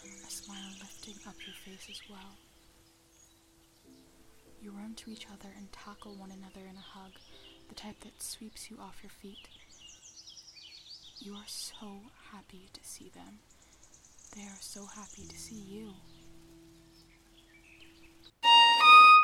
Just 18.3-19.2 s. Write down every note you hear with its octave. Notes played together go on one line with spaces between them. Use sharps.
A#5
D#6